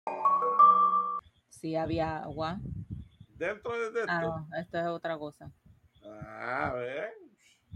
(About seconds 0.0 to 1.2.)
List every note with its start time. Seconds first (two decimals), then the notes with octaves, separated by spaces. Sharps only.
0.07 F#4 A5
0.25 C#6
0.42 B4 E6
0.59 D6
0.77 F#4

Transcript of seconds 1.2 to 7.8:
Sí había agua. Dentro de esto. Ah, no, esto es otra cosa. Ah, a ver.